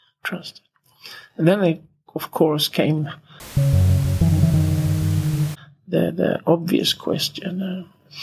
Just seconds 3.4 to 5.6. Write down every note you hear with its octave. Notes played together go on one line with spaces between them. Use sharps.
C#3
F#2
C#3
F#2
F#2 E3
D#3
C#3
E3
F#2 D#3
C#3
G2
G2
D3
D3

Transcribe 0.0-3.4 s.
trusted? And then, it, of course, came